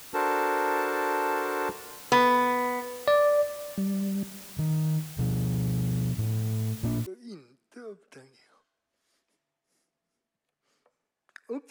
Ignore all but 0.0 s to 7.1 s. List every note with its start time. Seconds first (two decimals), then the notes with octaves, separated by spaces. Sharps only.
0.14 D4 F#4 A4 A#4 C5 A5
2.12 B3
3.08 D5
3.78 G3
4.59 D#3
5.18 B2 F3
6.18 A2
6.83 A#2 A#3 D4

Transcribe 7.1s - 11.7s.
inte uppgradera. Och